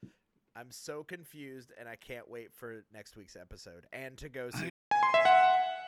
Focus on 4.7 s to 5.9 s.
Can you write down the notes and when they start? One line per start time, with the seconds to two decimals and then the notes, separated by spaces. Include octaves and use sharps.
4.91 G#5
5.03 C6
5.14 E5
5.25 F#5